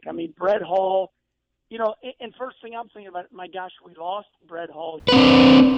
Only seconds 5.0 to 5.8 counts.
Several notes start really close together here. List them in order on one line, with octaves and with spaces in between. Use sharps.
B4 C4 D4